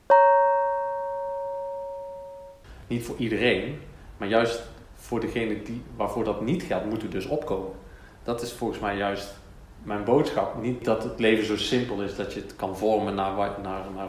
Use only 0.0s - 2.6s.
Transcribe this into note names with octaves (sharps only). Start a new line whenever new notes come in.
C#5 A#5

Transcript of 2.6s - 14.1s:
Niet voor iedereen. Maar juist voor degene die, waarvoor dat niet geldt, moeten we dus opkomen. Dat is volgens mij juist mijn boodschap. Niet dat het leven zo simpel is dat je het kan vormen naar, wa- naar, naar